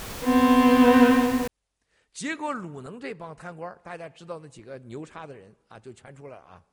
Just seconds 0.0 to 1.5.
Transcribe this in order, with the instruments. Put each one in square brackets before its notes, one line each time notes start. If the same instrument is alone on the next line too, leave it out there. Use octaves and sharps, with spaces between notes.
[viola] B3 C4